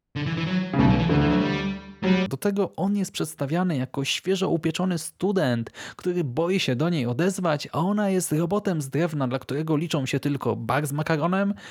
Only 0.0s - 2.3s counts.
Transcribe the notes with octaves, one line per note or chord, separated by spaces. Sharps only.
D3
E3
E3
F#3
C#3
B1 B2 G3
D3
E3
D2 D3 E3
E3
F#3
G3
F#3 G3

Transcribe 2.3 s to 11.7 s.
Do tego on jest przedstawiany jako świeżo upieczony student, który boi się do niej odezwać, a ona jest robotem z drewna, dla którego liczą się tylko bar z makaronem,